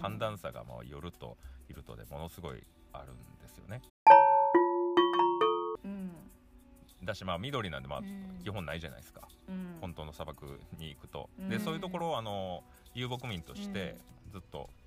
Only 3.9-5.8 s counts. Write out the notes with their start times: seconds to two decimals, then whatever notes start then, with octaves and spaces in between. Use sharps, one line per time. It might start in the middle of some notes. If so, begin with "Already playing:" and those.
4.07 A5
4.10 C#5 A#5
4.55 F4
4.97 F4 C#6
5.13 C#6
5.19 A#5
5.41 A4 C#6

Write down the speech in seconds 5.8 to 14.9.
うんだしまあ緑なんでまあうん。基本ないじゃないですか、うん。本当の砂漠に行くと、うん。でそういうところをあの遊牧民としてずっと